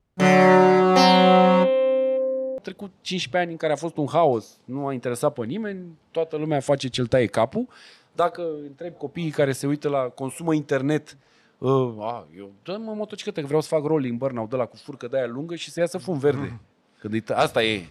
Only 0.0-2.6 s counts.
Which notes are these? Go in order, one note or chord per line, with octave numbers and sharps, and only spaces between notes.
D3 F#3
C4